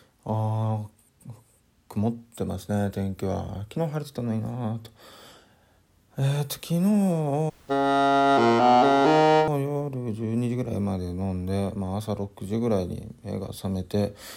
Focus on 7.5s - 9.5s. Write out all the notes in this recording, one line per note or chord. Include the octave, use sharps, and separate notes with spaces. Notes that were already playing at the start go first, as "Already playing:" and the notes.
C#3
A#2
B2
C#3
D#3